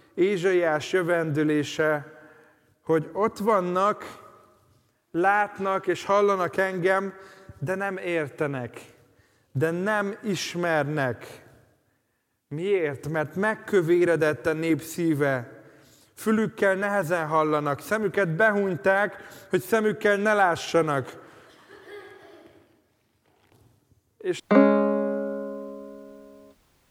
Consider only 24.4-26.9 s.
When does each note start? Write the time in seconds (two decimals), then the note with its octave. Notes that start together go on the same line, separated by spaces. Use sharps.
24.51 G#3 C#4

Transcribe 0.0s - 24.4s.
Ézsaiás jövendülése, hogy ott vannak, látnak és hallanak engem, de nem értenek, de nem ismernek. Miért? Mert megkövéredett a nép szíve. Fülükkel nehezen hallanak, szemüket behunyták, hogy szemükkel ne lássanak. És